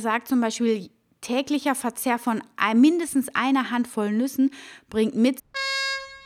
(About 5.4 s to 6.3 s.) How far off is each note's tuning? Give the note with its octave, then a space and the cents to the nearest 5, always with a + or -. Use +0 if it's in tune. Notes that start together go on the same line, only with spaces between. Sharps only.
C#5 -35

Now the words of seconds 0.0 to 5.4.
sagt zum Beispiel, täglicher Verzehr von mindestens einer Handvoll Nüssen bringt mit